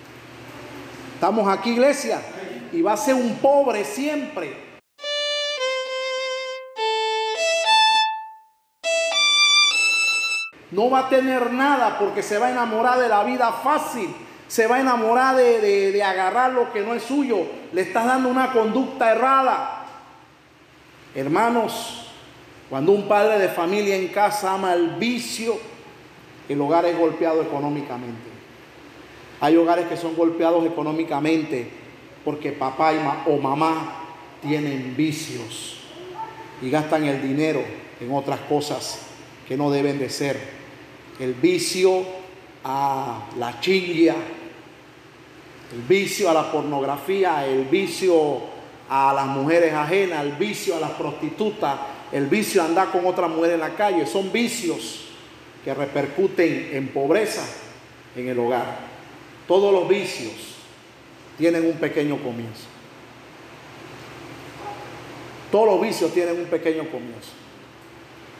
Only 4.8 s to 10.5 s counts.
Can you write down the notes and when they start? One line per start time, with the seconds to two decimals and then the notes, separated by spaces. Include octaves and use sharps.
5.01 D5
5.59 C5
5.89 C5
6.78 A4
7.36 E5
7.66 A5
8.84 E5
9.13 D6
9.72 E6